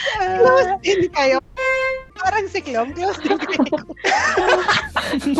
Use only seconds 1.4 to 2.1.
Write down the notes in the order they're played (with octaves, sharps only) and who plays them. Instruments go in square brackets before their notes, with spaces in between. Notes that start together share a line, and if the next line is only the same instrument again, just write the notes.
[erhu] C5